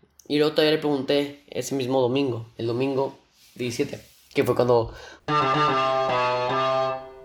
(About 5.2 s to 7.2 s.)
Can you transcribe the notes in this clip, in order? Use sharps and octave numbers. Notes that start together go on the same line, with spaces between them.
D3
C3
D3
C3
B2
C3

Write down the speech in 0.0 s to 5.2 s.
Y luego todavía le pregunté ese mismo domingo, el domingo 17, que fue cuando